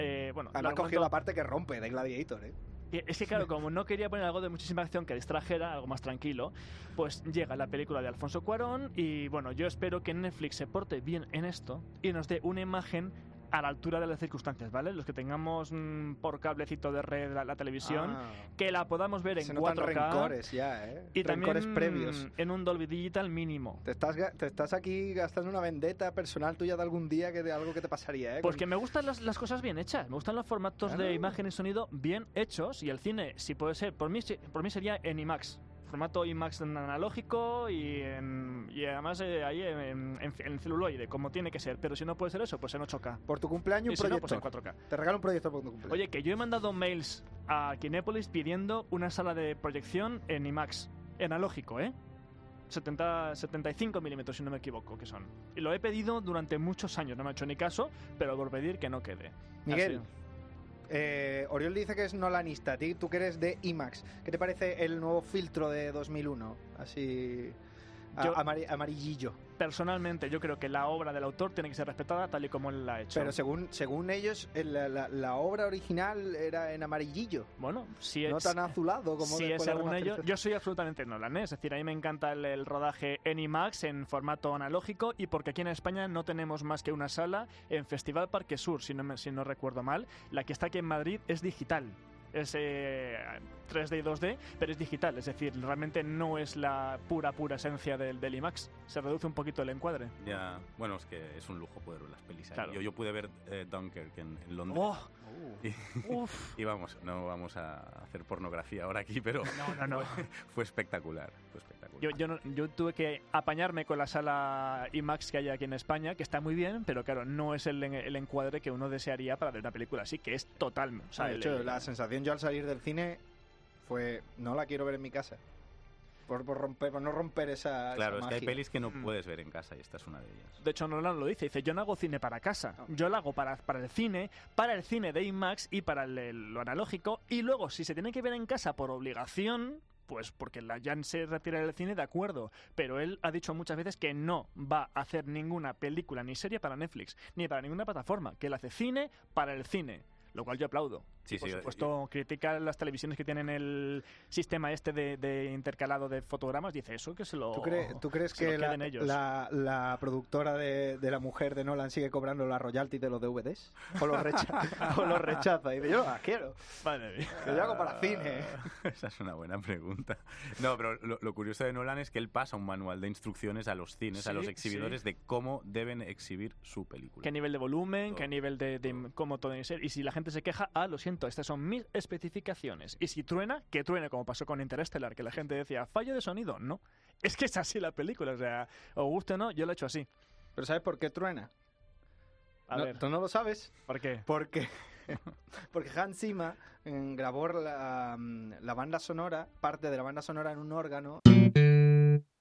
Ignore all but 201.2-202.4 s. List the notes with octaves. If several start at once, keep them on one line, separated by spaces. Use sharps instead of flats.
A#2 F#3 G3
D3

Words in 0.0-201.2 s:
eh, bueno, Además argumento- la parte que rompe de Gladiator, ¿eh? Es que claro, como no quería poner algo de muchísima acción que distrajera, algo más tranquilo, pues llega la película de Alfonso Cuarón y bueno, yo espero que Netflix se porte bien en esto y nos dé una imagen a la altura de las circunstancias, ¿vale? Los que tengamos mm, por cablecito de red la, la televisión, Ah. que la podamos ver en Se notan 4K rencores ya, ¿eh? y rencores también previos. en un Dolby Digital mínimo. Te estás, te estás aquí gastando una vendetta personal tuya de algún día que de algo que te pasaría, ¿eh? Pues Con- que me gustan las, las cosas bien hechas, me gustan los formatos Claro. de imagen y sonido bien hechos y el cine, si puede ser, por mí, por mí sería en IMAX. Formato IMAX en analógico y, en- y además eh, ahí en, en- en celuloide, como tiene que ser. Pero si no puede ser eso, pues en 8K. Por tu cumpleaños, Y un si no, pues en 4K. Te regalo un proyector por tu cumpleaños. Oye, que yo he mandado mails a Kinépolis pidiendo una sala de proyección en IMAX, analógico, ¿eh? 70, 75 milímetros, si no me equivoco, que son. Y lo he pedido durante muchos años, no me ha hecho ni caso, pero por pedir que no quede. Miguel, Así. Eh, Oriol dice que es nolanista. Tú que eres de IMAX. ¿Qué te parece el nuevo filtro de 2001? Así... Yo- amari- amarillillo. Personalmente, yo creo que la obra del autor tiene que ser respetada tal y como él la ha hecho. Pero según, según ellos, el- la, la- la obra original era en amarillillo. Bueno, si es, No tan azulado como si es según ellos, yo soy absolutamente Nolan, ¿eh? es decir, a mí me encanta el, el rodaje en IMAX en formato analógico y porque aquí en España no tenemos más que una sala en Festival Parque Sur, si no, me- si no recuerdo mal, la que está aquí en Madrid es digital. Es eh, 3D y 2D, pero es digital, es decir, realmente no es la pura, pura esencia del, del IMAX. Se reduce un poquito el encuadre. Ya, bueno, es que es un lujo poder ver las pelis ahí. Claro. Yo, yo pude ver eh, Dunkirk en, en Londres. ¡Oh! Y, Uf. y vamos, no vamos a hacer pornografía ahora aquí, pero No, no, no. Fue, fue espectacular. Fue espectacular. Yo, yo, no- yo tuve que apañarme con la sala IMAX que hay aquí en España, que está muy bien, pero claro, no es el, el encuadre que uno desearía para ver una película así, que es total. O sea, de el- hecho, el- la sensación yo al salir del cine fue, no la quiero ver en mi casa. Por, por romper, por no romper esa Claro, esa es que hay pelis que no Mm. puedes ver en casa y esta es una de ellas. De hecho, Nolan lo dice, dice, yo no hago cine para casa, yo lo hago para, para el cine, para el cine de IMAX y para el- el- lo analógico, y luego, si se tiene que ver en casa por obligación, pues porque la Jan se retira del cine, de acuerdo, pero él ha dicho muchas veces que no va a hacer ninguna película ni serie para Netflix, ni para ninguna plataforma, que él hace cine para el cine. Lo cual yo aplaudo. Sí, por sí, supuesto, critica las televisiones que tienen el sistema este de, de intercalado de fotogramas. Dice eso, que se lo. ¿Tú, cre- tú crees que la, ellos. la- la productora de, de la mujer de Nolan sigue cobrando la royalty de los DVDs? ¿O los rechaza? ¿O los rechaza? Y dice, yo no la quiero. Madre mía. Que yo hago para cine. Esa es una buena pregunta. No, pero lo, lo curioso de Nolan es que él pasa un manual de instrucciones a los cines, a Sí, los exhibidores, sí. de cómo deben exhibir su película. qué nivel de volumen, qué Todo. nivel de, de cómo todo debe ser. Y si la gente se queja, ah, lo siento, estas son mis especificaciones. Y si truena, que truene, como pasó con Interstellar, que la gente decía, fallo de sonido. No, es que es así la película. O sea, o guste o no, yo lo he hecho así. ¿Pero sabes por qué truena? A No, ver, ¿Tú no lo sabes? ¿por qué? Porque, porque Hans Zimmer mm, grabó la, mm, la banda sonora, parte de la banda sonora en un órgano.